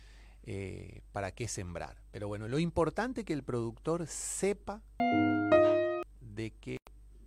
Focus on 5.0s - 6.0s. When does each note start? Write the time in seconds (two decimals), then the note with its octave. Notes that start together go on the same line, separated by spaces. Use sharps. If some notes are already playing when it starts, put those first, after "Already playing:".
Already playing: B3 F5
5.12 G#2
5.52 F4 D#5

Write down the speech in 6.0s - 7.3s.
de que